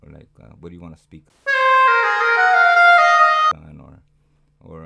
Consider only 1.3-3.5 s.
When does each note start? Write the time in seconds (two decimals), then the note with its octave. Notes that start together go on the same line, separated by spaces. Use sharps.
1.47 C#5
1.53 C5
1.88 A#4
2.03 G#4
2.21 A#4
2.37 F#5
2.54 F5
2.76 F5
2.98 D#5
3.20 D#5